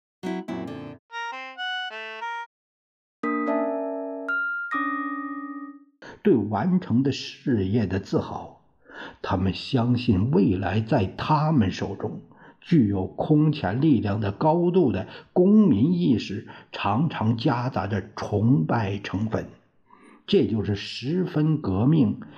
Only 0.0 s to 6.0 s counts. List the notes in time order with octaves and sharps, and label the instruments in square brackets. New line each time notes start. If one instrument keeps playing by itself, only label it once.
[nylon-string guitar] F#3 C4 E4
[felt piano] F#2 A#2 C4 [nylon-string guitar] F#3 E4
[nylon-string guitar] D3
[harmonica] A#4
C4
F#5
A3
A#4
[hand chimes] A#3 D4 A#4 D#6 B6
C#4 A#4 D5 E5 G#5 A5
F6
C#4 D4 D6 D#6 A#6